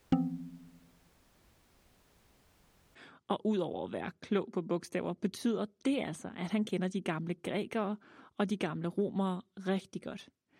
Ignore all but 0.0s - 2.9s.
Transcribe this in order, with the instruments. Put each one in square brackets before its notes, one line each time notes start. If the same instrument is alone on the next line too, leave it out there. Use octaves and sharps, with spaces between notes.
[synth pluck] E3 F3 B3 C4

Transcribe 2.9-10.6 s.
Og udover at være klog på bogstaver, betyder det altså, at han kender de gamle grækere og de gamle romere rigtig godt.